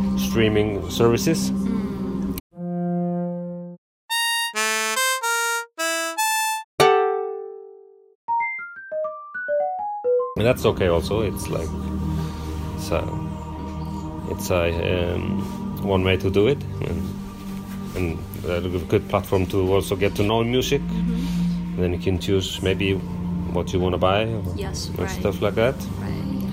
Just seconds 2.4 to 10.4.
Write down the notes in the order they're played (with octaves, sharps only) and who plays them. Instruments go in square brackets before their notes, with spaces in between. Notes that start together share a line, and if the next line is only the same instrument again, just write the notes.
[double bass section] F3
[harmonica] A#5
A3
C5
A#4
E4
A5
[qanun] G4 A4 F#5
[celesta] A#5
C7
F6
G6
D#5
D6
F#6
D5
F#5
G#5
B4
C6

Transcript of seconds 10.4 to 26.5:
and that's okay. Also, it's like it's a it's a um, one way to do it, and, and a good platform to also get to know music. Mm-hmm. Then you can choose maybe what you want to buy, or, yes, right. stuff like that. Right.